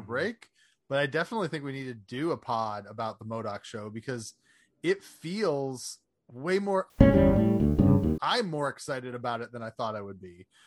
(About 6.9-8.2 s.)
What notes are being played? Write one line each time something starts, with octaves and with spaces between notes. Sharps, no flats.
A1 A#2 G#3 C#4
G1 E2 G3 C#4
A2 G3
D2
F1 G2 C#3
D#2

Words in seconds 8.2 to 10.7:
I'm more excited about it than I thought I would be.